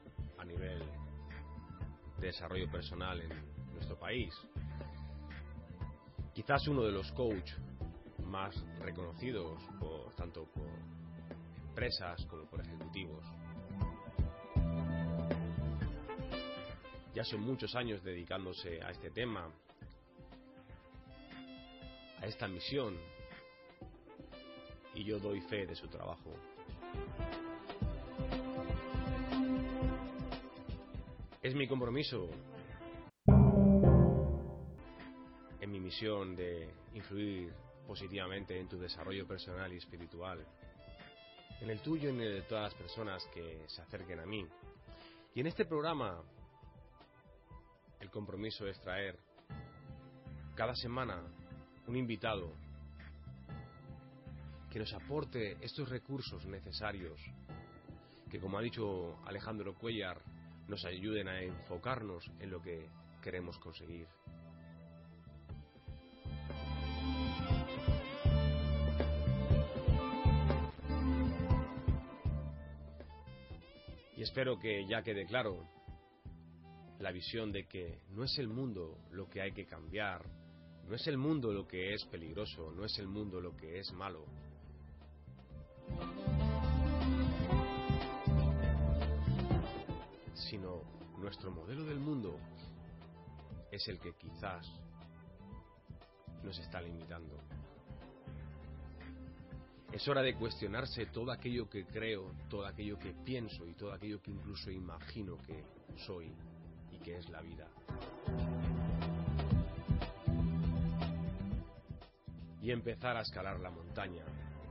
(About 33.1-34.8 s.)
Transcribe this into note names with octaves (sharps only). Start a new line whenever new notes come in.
D2 C3 G3
G#3
G3
D2 C3 F3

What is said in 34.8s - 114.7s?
en mi misión de influir positivamente en tu desarrollo personal y espiritual, en el tuyo y en el de todas las personas que se acerquen a mí. Y en este programa el compromiso es traer cada semana un invitado que nos aporte estos recursos necesarios que, como ha dicho Alejandro Cuellar, nos ayuden a enfocarnos en lo que queremos conseguir. Y espero que ya quede claro la visión de que no es el mundo lo que hay que cambiar, no es el mundo lo que es peligroso, no es el mundo lo que es malo. Sino nuestro modelo del mundo es el que quizás nos está limitando. Es hora de cuestionarse todo aquello que creo, todo aquello que pienso y todo aquello que incluso imagino que soy y que es la vida. Y empezar a escalar la montaña,